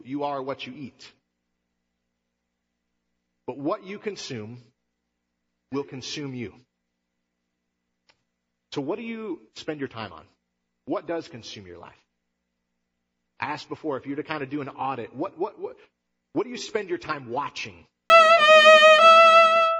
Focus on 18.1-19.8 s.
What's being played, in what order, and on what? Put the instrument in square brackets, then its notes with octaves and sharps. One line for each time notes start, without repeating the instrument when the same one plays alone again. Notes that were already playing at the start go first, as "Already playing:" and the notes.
Already playing: [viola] E5
D#5
E5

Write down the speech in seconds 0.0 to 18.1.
You are what you eat. But what you consume will consume you. So what do you spend your time on? What does consume your life? I asked before, if you were to kind of do an audit, what, what, what, what do you spend your time watching,